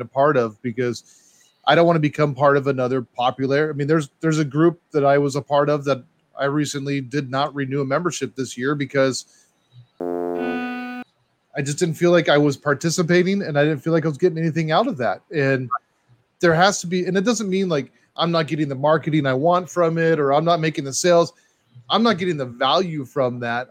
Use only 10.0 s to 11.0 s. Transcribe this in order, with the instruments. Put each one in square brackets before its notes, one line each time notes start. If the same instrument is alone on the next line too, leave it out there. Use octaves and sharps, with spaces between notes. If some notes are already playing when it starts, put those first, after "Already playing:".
Already playing: [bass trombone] F2
[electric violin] B3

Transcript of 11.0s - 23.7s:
I just didn't feel like I was participating and I didn't feel like I was getting anything out of that. And there has to be, and it doesn't mean like I'm not getting the marketing I want from it or I'm not making the sales. I'm not getting the value from that.